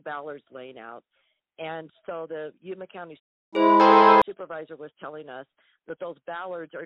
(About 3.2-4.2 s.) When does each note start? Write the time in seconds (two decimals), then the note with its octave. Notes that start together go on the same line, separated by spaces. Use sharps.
3.55 G#3 E4 G#4 C5
3.80 G#4 A4 C5 G5 A#5 C6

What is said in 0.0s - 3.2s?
bollards laying out. And so the Yuma County